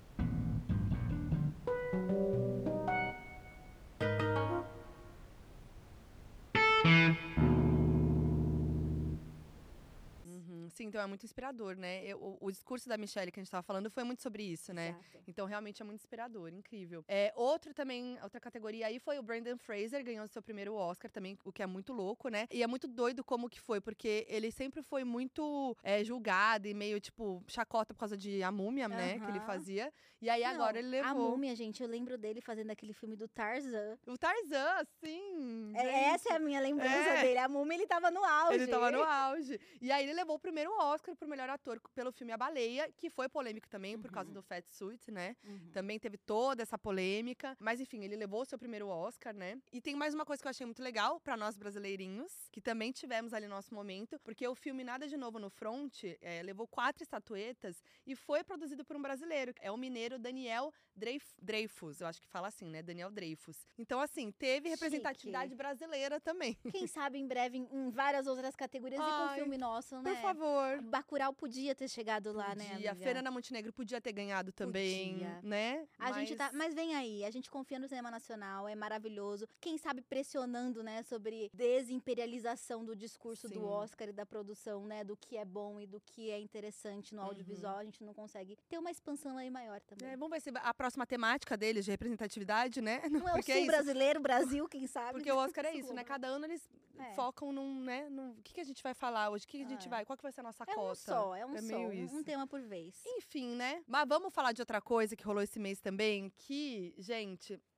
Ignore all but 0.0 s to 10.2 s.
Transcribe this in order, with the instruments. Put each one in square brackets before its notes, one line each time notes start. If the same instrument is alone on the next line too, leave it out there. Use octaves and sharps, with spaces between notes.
[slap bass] D#1 A1 G#2 B3
A1 D2 G2 F3
F1 A#1 F2 A#2
D#1 D4
D#1 D3 F3 G3
[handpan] B4
F#3
G3
B2
D#4
F#5
[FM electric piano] G#2 [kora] D#4 A#4 B4
[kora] D#4 D#5 [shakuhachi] A#4
[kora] C#4
[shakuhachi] F4
[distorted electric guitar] A4
E3
[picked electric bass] D#2 B2